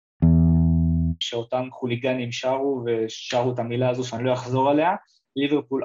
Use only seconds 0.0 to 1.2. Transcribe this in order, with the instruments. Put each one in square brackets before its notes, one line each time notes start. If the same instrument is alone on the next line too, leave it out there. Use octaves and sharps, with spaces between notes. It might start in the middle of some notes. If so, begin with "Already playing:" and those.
[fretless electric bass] E2